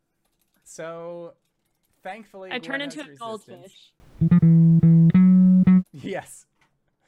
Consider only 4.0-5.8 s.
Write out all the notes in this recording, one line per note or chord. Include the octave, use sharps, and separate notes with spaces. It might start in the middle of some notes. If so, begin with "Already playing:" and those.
E3
F3
E3
E3
F#3
F#3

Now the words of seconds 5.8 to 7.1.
Yes.